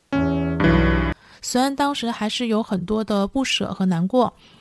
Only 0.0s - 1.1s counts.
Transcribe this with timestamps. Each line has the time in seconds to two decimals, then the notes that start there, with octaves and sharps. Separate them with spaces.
0.12 E2 C#4
0.60 B1 G2 E3